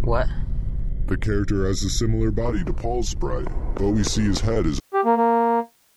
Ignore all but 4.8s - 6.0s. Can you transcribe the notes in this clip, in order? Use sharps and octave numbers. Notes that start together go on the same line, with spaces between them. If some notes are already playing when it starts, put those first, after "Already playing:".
G4
A#3
A#3